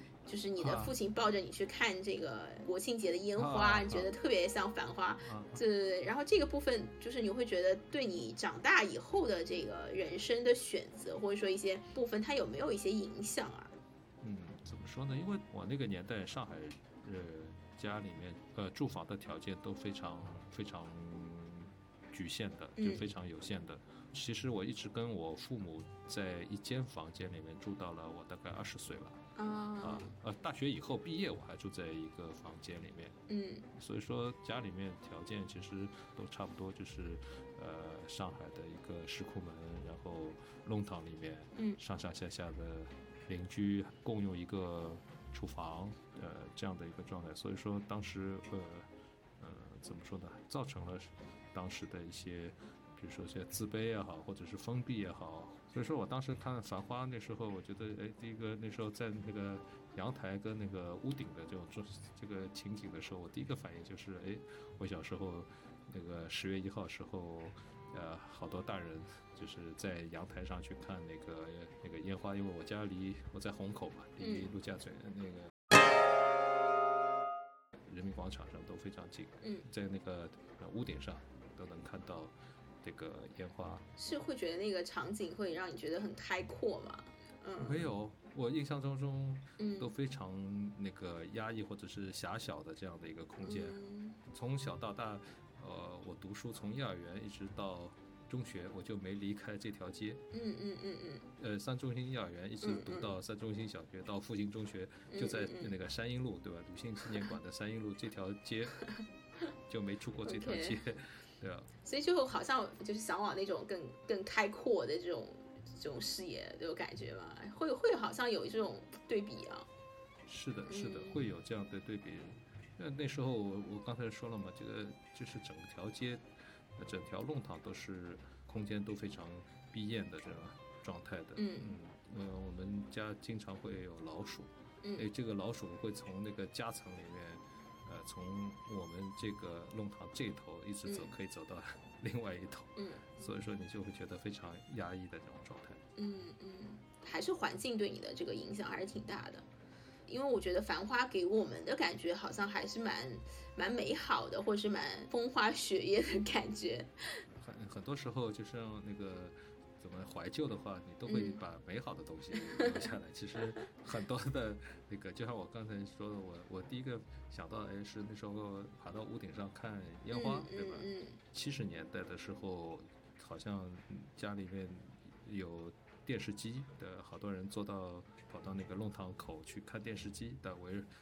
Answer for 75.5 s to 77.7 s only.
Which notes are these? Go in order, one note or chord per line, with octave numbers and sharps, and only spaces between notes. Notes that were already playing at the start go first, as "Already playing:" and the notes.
C3 G#3 C#4 C5 D#5 F5 G#5 D#6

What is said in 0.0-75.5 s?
就是你的父亲抱着你去看这个国庆节的烟花，你觉得特别像繁花。这然后这个部分就是你会觉得对你长大以后的这个人生的选择，或者说一些部分，它有没有一些影响啊？嗯，怎么说呢？因为我那个年代上海，呃，家里面呃住房的条件都非常非常局限的，就非常有限的。其实我一直跟我父母在一间房间里面住到了我大概二十岁了。啊。呃，大学以后毕业我还住在一个房间里面，嗯，所以说家里面条件其实都差不多，就是呃上海的一个石库门，然后弄堂里面，嗯，上上下下的邻居共用一个厨房，呃这样的一个状态，所以说当时呃呃怎么说呢，造成了当时的一些。比如说一些自卑也好，或者是封闭也好，所以说我当时看《繁花》那时候，我觉得，哎，第一个那时候在那个阳台跟那个屋顶的这种这这个情景的时候，我第一个反应就是，哎，我小时候那个十月一号时候，呃，好多大人就是在阳台上去看那个那个烟花，因为我家离我在虹口嘛，离陆家嘴那个